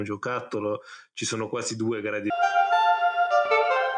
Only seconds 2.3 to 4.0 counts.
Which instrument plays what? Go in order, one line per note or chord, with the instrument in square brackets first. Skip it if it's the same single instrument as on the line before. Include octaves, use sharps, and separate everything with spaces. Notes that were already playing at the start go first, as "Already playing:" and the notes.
Already playing: [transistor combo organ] F5
[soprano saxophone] G5
A5
[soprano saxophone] D5 [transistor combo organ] F5
[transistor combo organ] D5
[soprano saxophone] A4
[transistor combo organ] F5
[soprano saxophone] C5
[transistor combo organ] G5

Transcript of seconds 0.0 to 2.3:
giocattolo, ci sono quasi due gradi